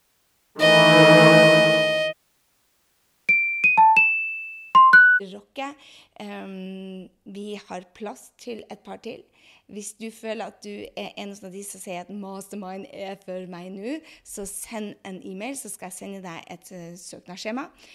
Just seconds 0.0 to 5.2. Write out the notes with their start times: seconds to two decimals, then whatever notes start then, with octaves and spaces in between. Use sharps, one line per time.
0.60 D#3 E3 A3 D#5
3.29 D7
3.64 D#7
3.78 A5
3.97 E7
4.75 C6
4.93 F#6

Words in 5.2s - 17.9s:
rocker. Um, vi har plass til et par til. Hvis du føler at du er en av de som sier at mastermind er for meg nå, så send en e-mail, så skal jeg sende deg et uh, søknadsskjema.